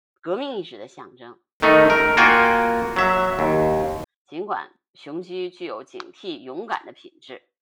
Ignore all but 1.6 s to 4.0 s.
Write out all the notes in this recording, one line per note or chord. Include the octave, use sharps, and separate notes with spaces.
D#3 A3 D#4
A#4
A#3 F4 F#4 G5 G#5
F#3 E5
D#2